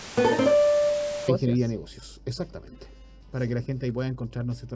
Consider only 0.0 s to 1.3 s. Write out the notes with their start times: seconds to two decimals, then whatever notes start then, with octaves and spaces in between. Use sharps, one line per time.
0.17 B3
0.24 A4
0.32 D#4
0.39 C4
0.46 D5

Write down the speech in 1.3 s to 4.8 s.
Ingeniería y Negocios. Exactamente. Para que la gente ahí pueda encontrar ¿no cierto?